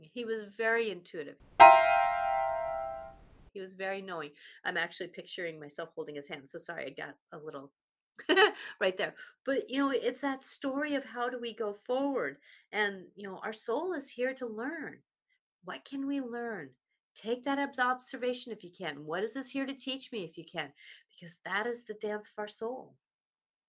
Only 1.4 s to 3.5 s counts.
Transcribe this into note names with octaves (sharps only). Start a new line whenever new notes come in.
E5 F5 G5 A#5 C6 D#7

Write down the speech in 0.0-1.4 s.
He was very intuitive.